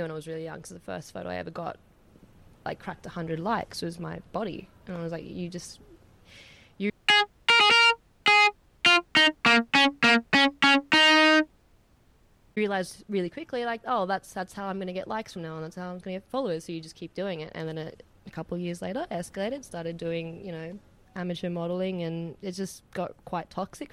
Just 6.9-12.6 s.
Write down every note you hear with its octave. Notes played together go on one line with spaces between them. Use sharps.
G#4
A#4
G#4
A#4
G#4
F4
D#4
A#3
C#4
A#3
C#4
C#4
D#4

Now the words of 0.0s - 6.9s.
when I was really young because the first photo I ever got, like, cracked 100 likes was my body. And I was like, you just, you